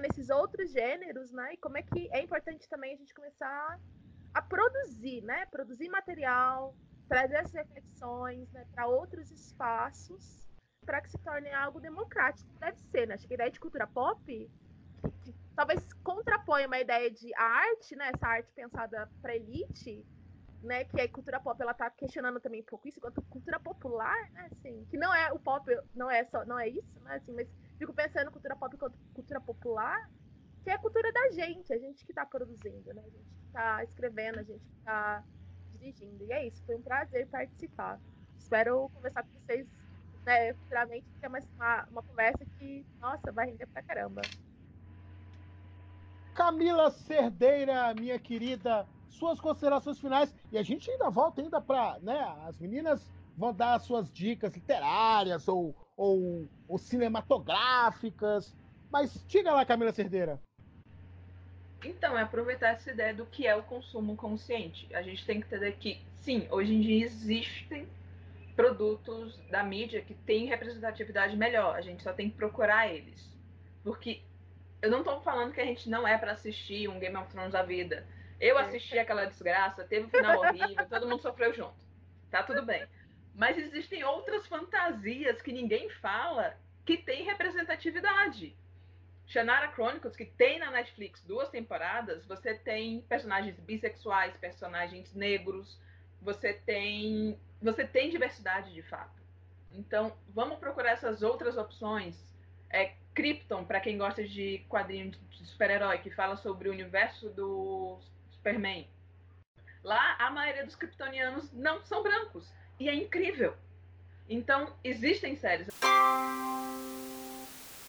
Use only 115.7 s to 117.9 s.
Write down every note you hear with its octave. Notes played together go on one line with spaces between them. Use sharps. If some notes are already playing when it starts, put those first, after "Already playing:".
C4 G4 C6 D6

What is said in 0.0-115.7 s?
nesses outros gêneros, né? E como é que é importante também a gente começar a produzir, né? Produzir material, trazer essas reflexões né, para outros espaços, para que se torne algo democrático. Deve ser, né? Acho que a ideia de cultura pop que, que talvez contrapõe uma ideia de arte, né? Essa arte pensada para elite, né, que a cultura pop ela tá questionando também um pouco isso, enquanto cultura popular, né, assim, que não é o pop, não é só, não é isso, né, assim, mas fico pensando cultura pop cultura popular, que é a cultura da gente, a gente que tá produzindo, né, a gente que tá escrevendo, a gente que tá dirigindo. E é isso, foi um prazer participar. Espero conversar com vocês, né, futuramente, ter uma, uma conversa que, nossa, vai render pra caramba. Camila Cerdeira, minha querida, suas considerações finais. E a gente ainda volta ainda para, né? As meninas vão dar suas dicas literárias ou, ou, ou cinematográficas. Mas diga lá, Camila Cerdeira. Então, é aproveitar essa ideia do que é o consumo consciente. A gente tem que entender que, sim, hoje em dia existem produtos da mídia que têm representatividade melhor. A gente só tem que procurar eles. Porque eu não estou falando que a gente não é para assistir um Game of Thrones da vida. Eu assisti aquela desgraça, teve um final horrível, todo mundo sofreu junto. Tá tudo bem. Mas existem outras fantasias que ninguém fala que têm representatividade. Shannara Chronicles, que tem na Netflix duas temporadas, você tem personagens bissexuais, personagens negros, você tem você tem diversidade de fato. Então, vamos procurar essas outras opções. É Krypton, para quem gosta de quadrinho de super-herói, que fala sobre o universo do Superman. Lá, a maioria dos kryptonianos não são brancos. E é incrível. Então, existem séries,